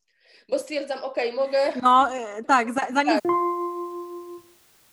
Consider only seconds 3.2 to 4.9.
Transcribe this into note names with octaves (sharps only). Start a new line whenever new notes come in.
F4 C6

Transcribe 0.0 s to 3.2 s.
Bo stwierdzam, ok, mogę. No e, tak, za, zanim tak.